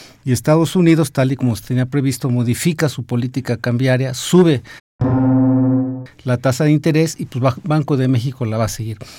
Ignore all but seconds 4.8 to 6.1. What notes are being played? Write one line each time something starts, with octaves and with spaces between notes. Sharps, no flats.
B2 C4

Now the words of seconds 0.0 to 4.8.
y Estados Unidos, tal y como se tenía previsto, modifica su política cambiaria, sube